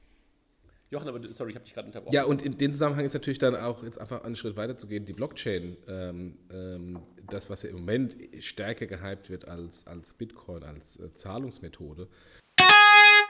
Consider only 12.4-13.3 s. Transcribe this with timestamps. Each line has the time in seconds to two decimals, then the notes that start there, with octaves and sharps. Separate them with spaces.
12.60 F#4
12.69 G#4